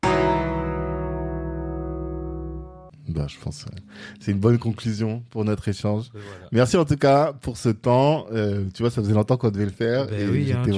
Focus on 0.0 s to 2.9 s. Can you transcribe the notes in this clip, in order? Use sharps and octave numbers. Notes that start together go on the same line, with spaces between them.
C2 D#3 E3 F#3 E4 D#5